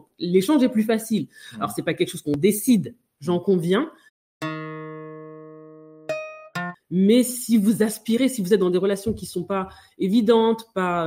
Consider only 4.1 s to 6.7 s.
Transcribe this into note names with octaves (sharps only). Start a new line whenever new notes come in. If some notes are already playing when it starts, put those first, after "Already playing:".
D#3
D#5
F3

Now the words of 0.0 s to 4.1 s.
l'échange est plus facile. Alors c'est pas quelque chose qu'on décide, j'en conviens.